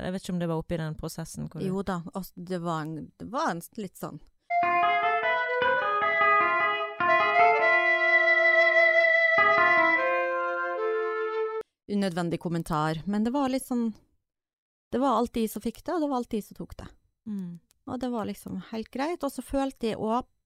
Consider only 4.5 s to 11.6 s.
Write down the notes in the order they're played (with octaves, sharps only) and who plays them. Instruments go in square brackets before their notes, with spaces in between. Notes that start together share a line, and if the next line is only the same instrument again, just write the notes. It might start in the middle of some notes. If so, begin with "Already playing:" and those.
Already playing: [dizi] F5
[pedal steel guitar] F4
G#4
A4
[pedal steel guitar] B4 [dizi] E5
[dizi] B4
[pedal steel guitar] B4 [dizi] C5
[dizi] D5
[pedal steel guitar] G#4
[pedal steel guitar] G#4 [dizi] E5
[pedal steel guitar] G#4
F4
G#4
F4
[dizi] E5
[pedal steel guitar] G#4
[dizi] F5
[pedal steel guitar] A4
[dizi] D5
[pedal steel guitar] F4 [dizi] E5
[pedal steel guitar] G#4
F4
E4
[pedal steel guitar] F4 [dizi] C5
[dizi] A4